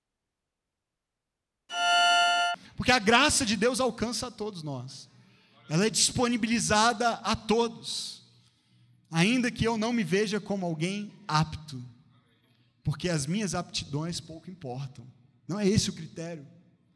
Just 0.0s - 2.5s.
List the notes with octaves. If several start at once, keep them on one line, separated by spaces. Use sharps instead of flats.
F5 A5 F#6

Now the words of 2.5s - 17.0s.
Porque a graça de Deus alcança a todos nós. Ela é disponibilizada a todos. Ainda que eu não me veja como alguém apto. Porque as minhas aptidões pouco importam. Não é esse o critério.